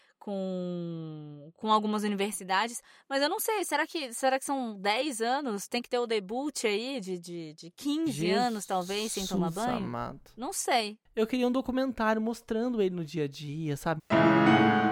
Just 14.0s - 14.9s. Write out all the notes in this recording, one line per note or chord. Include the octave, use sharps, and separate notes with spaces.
C#2 C#3 E3 G#3 E5
A2 G#3 F#5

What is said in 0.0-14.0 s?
com, com algumas universidades. Mas eu não sei, será que, será que são 10 anos? Tem que ter o debut aí de, de, de 15 anos, talvez, sem tomar Jesus banho? amado. Não sei. Eu queria um documentário mostrando ele no dia a dia, sabe?